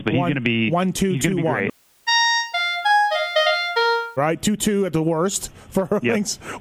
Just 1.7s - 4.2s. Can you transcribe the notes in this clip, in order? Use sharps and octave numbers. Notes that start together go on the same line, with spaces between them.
A#5
F5
G#5
D#5
F5
D#5
F5
A#4